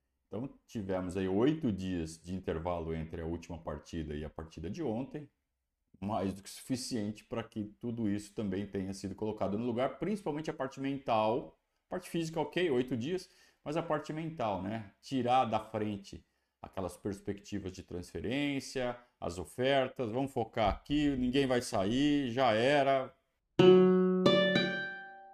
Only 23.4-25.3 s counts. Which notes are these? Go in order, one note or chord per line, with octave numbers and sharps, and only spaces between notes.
F#3
D5
G5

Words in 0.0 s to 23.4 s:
Então, tivemos aí oito dias de intervalo entre a última partida e a partida de ontem mais do que suficiente para que tudo isso também tenha sido colocado no lugar, principalmente a parte mental. Parte física, ok, oito dias, mas a parte mental, né? Tirar da frente aquelas perspectivas de transferência, as ofertas, vamos focar aqui, ninguém vai sair, já era,